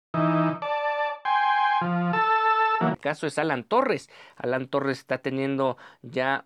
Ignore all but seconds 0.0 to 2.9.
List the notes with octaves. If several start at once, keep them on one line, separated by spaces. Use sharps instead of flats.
E3 D#4
D5 A5
G5 G#5 C6
F3
A4 A5 E6
E3 F#3 A#3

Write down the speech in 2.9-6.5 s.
caso es Alan Torres. Alan Torres está teniendo ya